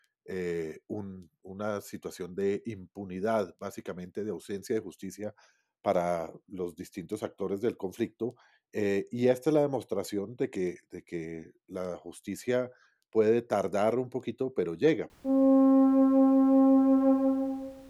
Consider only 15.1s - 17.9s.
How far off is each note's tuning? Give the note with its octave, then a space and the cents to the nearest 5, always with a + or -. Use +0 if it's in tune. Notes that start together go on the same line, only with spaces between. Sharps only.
C4 +40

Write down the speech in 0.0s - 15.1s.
eh, una situación de impunidad, básicamente de ausencia de justicia para los distintos actores del conflicto. Eh, y esta es la demostración de que, de que la justicia puede tardar un poquito, pero llega.